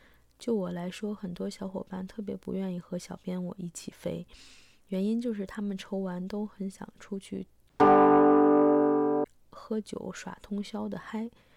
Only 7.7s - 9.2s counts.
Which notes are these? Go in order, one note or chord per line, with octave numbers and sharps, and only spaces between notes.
D3 G3 B3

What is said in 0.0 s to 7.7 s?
就我来说，很多小伙伴特别不愿意和小编我一起飞，原因就是他们抽完都很想出去